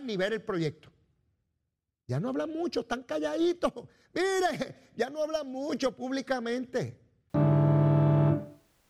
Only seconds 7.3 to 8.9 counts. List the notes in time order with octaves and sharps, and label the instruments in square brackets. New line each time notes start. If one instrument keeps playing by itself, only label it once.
[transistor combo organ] G#2 D3 D4 E4